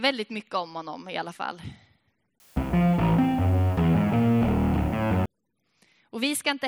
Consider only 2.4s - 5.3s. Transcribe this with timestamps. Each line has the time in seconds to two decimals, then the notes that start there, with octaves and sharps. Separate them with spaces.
2.57 C2
2.73 F3
2.98 A1
3.18 C4
3.39 F#2
3.77 E2
3.95 G#2
4.12 A#2
4.42 D#1
4.74 D1
4.93 A2
5.11 F#2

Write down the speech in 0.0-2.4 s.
väldigt mycket om honom i alla fall.